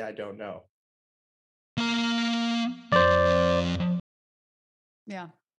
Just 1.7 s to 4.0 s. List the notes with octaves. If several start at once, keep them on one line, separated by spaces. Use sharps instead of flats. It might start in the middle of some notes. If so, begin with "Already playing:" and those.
A#3 A#5
F2 C5 D5